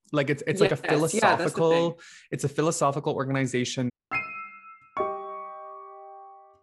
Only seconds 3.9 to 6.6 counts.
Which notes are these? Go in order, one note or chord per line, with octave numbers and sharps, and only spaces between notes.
E6 C7 D#7
G4 D#5 C#6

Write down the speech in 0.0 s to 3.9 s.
Like, it's, it's like a Yes, yeah, philosophical, it's a philosophical organization.